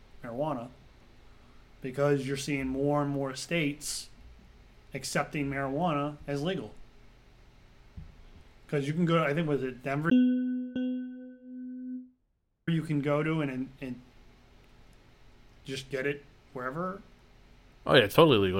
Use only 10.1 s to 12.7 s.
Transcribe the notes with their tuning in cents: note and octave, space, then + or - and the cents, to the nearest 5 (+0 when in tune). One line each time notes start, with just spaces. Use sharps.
B3 +30
B3 +40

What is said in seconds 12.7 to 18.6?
You can go to and and, and just get it wherever. Oh yeah, it's totally legal.